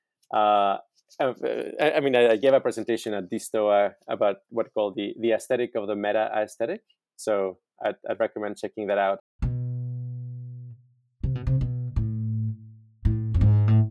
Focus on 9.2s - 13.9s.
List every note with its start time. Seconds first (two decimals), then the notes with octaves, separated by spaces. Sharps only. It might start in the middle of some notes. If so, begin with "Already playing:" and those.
9.42 B2
11.24 C3
11.35 B2
11.47 C3
11.61 B2
11.96 A2
13.05 A2
13.34 F2
13.41 G#2
13.68 A2